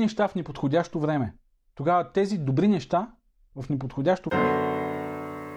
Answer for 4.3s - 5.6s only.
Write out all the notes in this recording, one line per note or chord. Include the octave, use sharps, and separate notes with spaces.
F#2 D3 F#3 B3 C5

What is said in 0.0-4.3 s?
неща в неподходящо време. Тогава тези добри неща в неподходящо